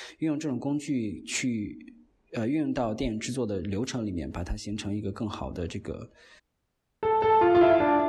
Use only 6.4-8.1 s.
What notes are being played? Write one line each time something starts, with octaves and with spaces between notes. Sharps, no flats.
A4
A4
F4
F4
E4
D4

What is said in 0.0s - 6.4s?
运用这种工具去呃运用到电影制作的流程里面，把它形成一个更好的这个。